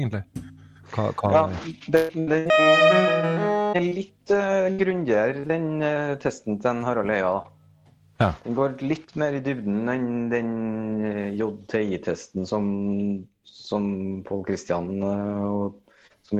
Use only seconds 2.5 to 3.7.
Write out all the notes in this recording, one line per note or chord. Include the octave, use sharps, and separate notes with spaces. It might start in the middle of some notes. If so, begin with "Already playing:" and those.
Already playing: D#5
D#3
E3
F#3
E3
E3
G#3